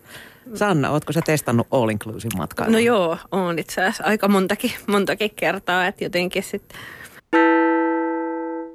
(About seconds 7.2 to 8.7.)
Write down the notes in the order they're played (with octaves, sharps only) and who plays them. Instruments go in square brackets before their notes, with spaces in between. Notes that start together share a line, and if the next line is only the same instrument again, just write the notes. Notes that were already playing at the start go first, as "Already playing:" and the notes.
[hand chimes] E4 B4 A5 E6 G6 B6